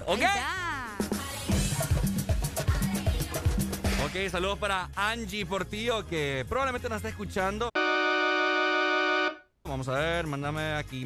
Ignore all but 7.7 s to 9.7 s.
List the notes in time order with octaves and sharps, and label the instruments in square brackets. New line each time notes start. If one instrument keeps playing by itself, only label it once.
[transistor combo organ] D#4 F#4 D5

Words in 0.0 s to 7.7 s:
¿Ok? Ok, saludos para Angie Portillo, que probablemente nos está escuchando.